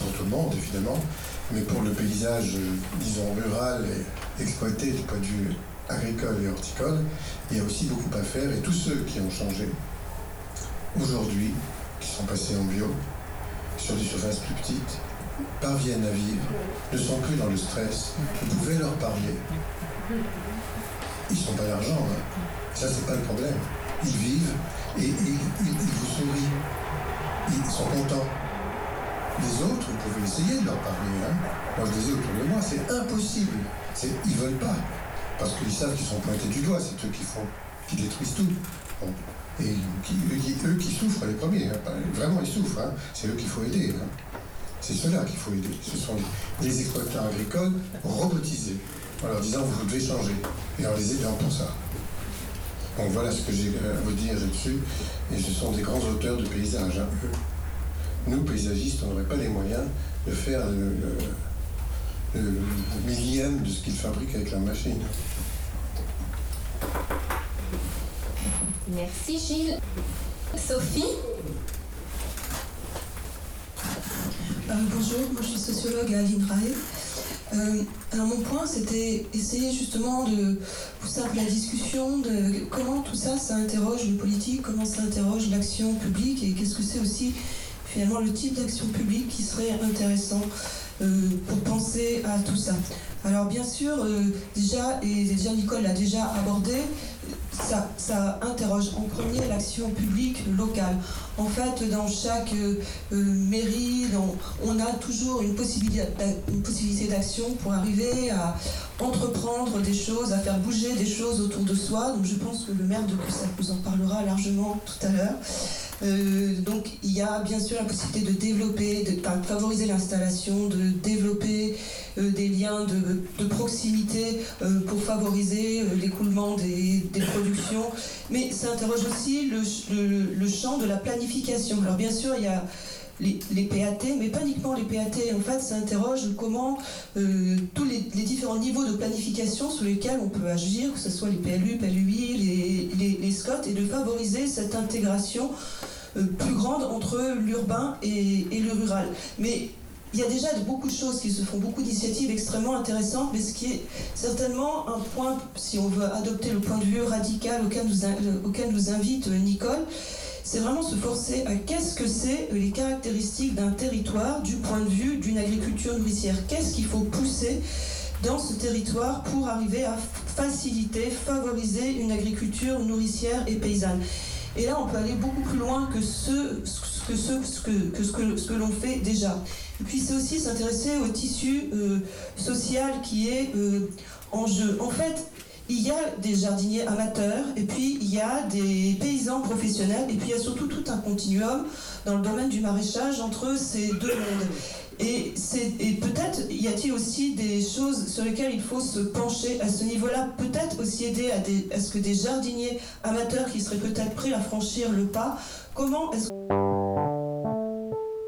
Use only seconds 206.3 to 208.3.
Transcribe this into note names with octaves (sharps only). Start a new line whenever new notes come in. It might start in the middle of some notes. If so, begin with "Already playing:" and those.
Already playing: G3
G2
D3
A3
A4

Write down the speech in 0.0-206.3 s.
pour tout le monde, évidemment. Mais pour le paysage, disons, rural et exploité du point de vue agricole et horticole, il y a aussi beaucoup à faire et tous ceux qui ont changé aujourd'hui, qui sont passés en bio, sur des surfaces plus petites, parviennent à vivre, ne sont plus dans le stress, vous pouvez leur parler. Ils ne sont pas d'argent, hein. ça c'est pas le problème. Ils vivent et ils, vous sourient, ils sont contents. Les autres, vous pouvez essayer de leur parler. Hein. Moi, je disais autour de moi, c'est impossible. Ils veulent pas. Parce qu'ils savent qu'ils sont pointés du doigt. C'est eux qui font, qui détruisent tout. Et eux, qui, souffrent les premiers. Hein. Vraiment, ils souffrent. Hein. C'est eux qu'il faut aider. C'est ceux-là qu'il faut aider. Ce sont les exploitants agricoles robotisés. En leur disant, vous devez changer. Et en les aidant pour ça. Donc voilà ce que j'ai à vous dire là-dessus. Et ce sont des grands auteurs de paysages. Nous, paysagistes, on n'aurait pas les moyens de faire le, millième de ce qu'ils fabriquent avec la machine. Merci Gilles. Sophie euh, Bonjour, moi je suis sociologue à l'INRAE. Euh, alors mon point, c'était essayer justement de pousser la discussion de comment tout ça, ça interroge le politique, comment ça interroge l'action publique et qu'est-ce que c'est aussi finalement le type d'action publique qui serait intéressant euh, pour penser à tout ça. Alors bien sûr, euh, déjà, et déjà Nicole l'a déjà abordé, ça, interroge en premier l'action publique locale. En fait, dans chaque euh, mairie, on a toujours une possibilité, d'action pour arriver à entreprendre des choses, à faire bouger des choses autour de soi. Donc je pense que le maire de Cussac vous en parlera largement tout à l'heure. Euh, donc il y a bien sûr la possibilité de développer, de, favoriser l'installation, de développer euh, des liens de, proximité euh, pour favoriser l'écoulement des, productions. Mais ça interroge aussi le, champ de la planification. Alors bien sûr, il y a les, PAT, mais pas uniquement les PAT. En fait, ça interroge comment tous les, différents niveaux de planification sur lesquels on peut agir, que ce soit les PLU, PLUI, les, les, les SCOT, et de favoriser cette intégration euh, plus grande entre l'urbain et, le rural. Mais il y a déjà beaucoup de choses qui se font, beaucoup d'initiatives extrêmement intéressantes, mais ce qui est certainement un point, si on veut adopter le point de vue radical auquel nous, euh, auquel nous invite euh, Nicole, c'est vraiment se forcer à qu'est-ce que c'est les caractéristiques d'un territoire du point de vue d'une agriculture nourricière. Qu'est-ce qu'il faut pousser dans ce territoire pour arriver à faciliter, favoriser une agriculture nourricière et paysanne? Et là, on peut aller beaucoup plus loin que ce, que ce, que, ce que, ce que l'on fait déjà. Et puis, c'est aussi s'intéresser au tissu euh, social qui est euh, en jeu. En fait, il y a des jardiniers amateurs, et puis il y a des paysans professionnels, et puis il y a surtout tout un continuum dans le domaine du maraîchage entre ces deux mondes. Et, peut-être y a-t-il aussi des choses sur lesquelles il faut se pencher à ce niveau-là, peut-être aussi aider à, ce que des jardiniers amateurs qui seraient peut-être prêts à franchir le pas, comment est-ce